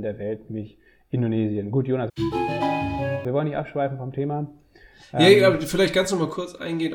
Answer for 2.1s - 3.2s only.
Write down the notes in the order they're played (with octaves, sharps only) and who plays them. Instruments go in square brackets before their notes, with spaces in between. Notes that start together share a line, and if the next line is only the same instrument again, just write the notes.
[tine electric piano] C#2 A2 [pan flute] E4
[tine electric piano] C4 A4 [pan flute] F4 [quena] G#5
[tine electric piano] D#3 [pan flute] D5
[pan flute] C#4 [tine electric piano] D#5 G5 B5 [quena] G#5
[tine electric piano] D2 G2
[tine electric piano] C3 [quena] C#5